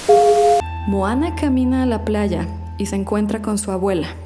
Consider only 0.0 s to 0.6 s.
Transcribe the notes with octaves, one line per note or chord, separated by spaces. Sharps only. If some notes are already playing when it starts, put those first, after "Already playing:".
G#4 F5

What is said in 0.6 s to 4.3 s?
Moana camina a la playa y se encuentra con su abuela,